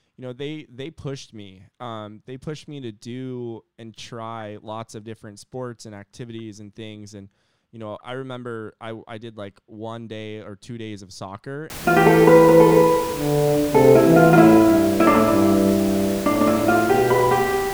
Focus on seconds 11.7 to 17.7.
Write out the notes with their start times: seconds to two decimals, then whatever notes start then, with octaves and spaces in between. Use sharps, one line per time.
11.86 E3 F4
11.96 G4
12.06 A4
12.27 B4
12.49 B4
12.60 A4
12.72 B4
13.12 D3
13.74 C3 A4
13.95 E4
14.06 E3
14.16 F4
14.33 F4
14.37 A2 E4
14.69 G2
15.00 A2 E4
15.07 D4
15.14 E4
15.32 G2
15.63 G2
16.26 A2 D4
16.41 D4
16.47 E4
16.58 A2
16.68 F4
16.89 B2 G4
17.10 B4
17.31 G4